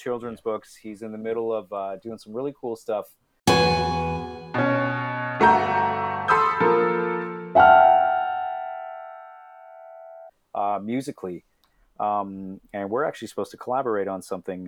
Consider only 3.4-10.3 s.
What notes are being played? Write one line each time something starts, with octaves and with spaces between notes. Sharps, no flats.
E2 F#4 B4 G#5
B2 C#4
G1 A3 F#4 A#5 G6
A4 B5 C6 D#6 E6 G6
F3 A#3 A4 A#4
E5 F#5 G5 A5 F6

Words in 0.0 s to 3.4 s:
children's yeah. books. He's in the middle of uh, doing some really cool stuff